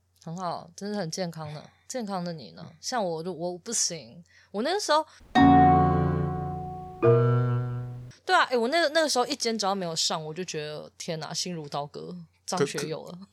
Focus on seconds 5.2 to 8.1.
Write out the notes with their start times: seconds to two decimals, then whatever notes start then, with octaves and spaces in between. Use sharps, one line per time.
5.35 F2 D3 A#3 C#4 F#4
7.03 B2 F4 A#4 E5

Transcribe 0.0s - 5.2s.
很好，真的很健康的，健康的你呢？像我，我不行。我那个时候，